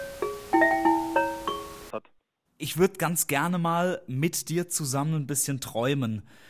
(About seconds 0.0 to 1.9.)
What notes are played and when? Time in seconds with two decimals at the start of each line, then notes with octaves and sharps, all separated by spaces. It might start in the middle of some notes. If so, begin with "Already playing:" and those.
Already playing: C#5
0.22 G#4
0.53 E4 G5
0.61 E5
0.71 G5
0.85 E4 G#5
1.16 C#5 A#5
1.47 G#4 C#6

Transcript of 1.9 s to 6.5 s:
hat. Ich würde ganz gerne mal mit dir zusammen ein bisschen träumen.